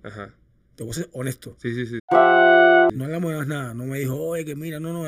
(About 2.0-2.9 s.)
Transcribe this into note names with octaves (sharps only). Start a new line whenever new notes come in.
F3 G4 E5 F#5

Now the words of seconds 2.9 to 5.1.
sí. No hablamos de más nada. No me dijo, oye, que mira, no, no.